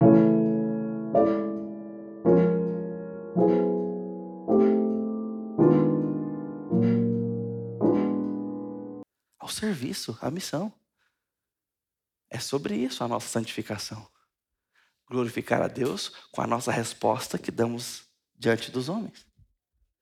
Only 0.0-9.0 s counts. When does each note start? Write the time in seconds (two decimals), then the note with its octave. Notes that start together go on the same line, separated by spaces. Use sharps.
0.01 C#3 E3 A3 C#4 E4
1.13 G#3 C#4 E4 A4 D5
2.25 F3 G#3 C#4 F4 A#4
3.35 F#3 B3 E4 G#4 C5
4.48 A3 C4 D#4 G4 C5
5.58 D#3 G#3 B3 D4 F4
6.70 A#2 F#3 A#3
7.81 G#3 B3 D4 F#4 B4